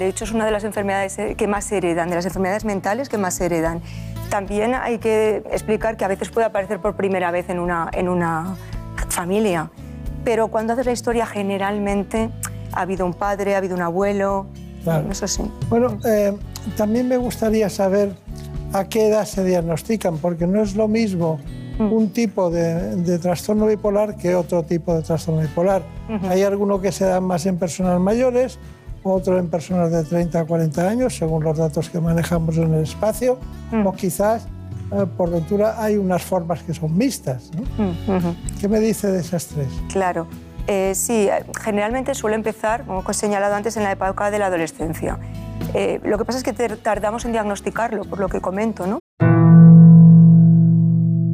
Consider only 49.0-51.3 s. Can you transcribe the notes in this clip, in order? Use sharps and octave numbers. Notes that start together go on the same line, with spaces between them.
A#2 E3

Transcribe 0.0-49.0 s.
De hecho, es una de las enfermedades eh, que más se heredan, de las enfermedades mentales que más se heredan. También hay que explicar que a veces puede aparecer por primera vez en una, en una familia. Pero cuando haces la historia, generalmente ha habido un padre, ha habido un abuelo. Claro. Eso sí. Bueno, eh, también me gustaría saber a qué edad se diagnostican, porque no es lo mismo Mm. un tipo de, de trastorno bipolar que otro tipo de trastorno bipolar. Hay algunos que se dan más en personas mayores, otro en personas de 30 a 40 años, según los datos que manejamos en el espacio, Mm. o quizás, eh, por ventura, hay unas formas que son mixtas. ¿no? Mm. ¿Qué me dice de esas tres? Claro. Eh, sí, eh, generalmente suele empezar, como he señalado antes, en la época de la adolescencia. Eh, lo que pasa es que tardamos en diagnosticarlo, por lo que comento, ¿no?